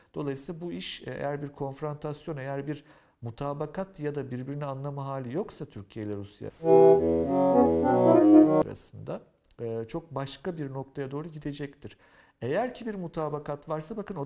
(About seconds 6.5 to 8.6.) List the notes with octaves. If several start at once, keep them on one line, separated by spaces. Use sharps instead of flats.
C3 E3
E2
C#3 F#3
E2 B3 C#4
B2 F#3 C4 D4
E4
G#2 D#4 F4
D#4 F4
D#3 F#3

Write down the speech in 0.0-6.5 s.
Dolayısıyla bu iş eğer bir konfrontasyon, eğer bir mutabakat ya da birbirini anlama hali yoksa Türkiye ile Rusya